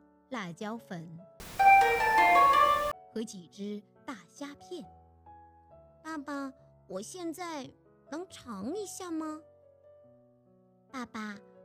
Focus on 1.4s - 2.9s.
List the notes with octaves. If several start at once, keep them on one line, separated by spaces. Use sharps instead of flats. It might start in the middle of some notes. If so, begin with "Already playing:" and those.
G5
A#4
A5
F4
C#5
D5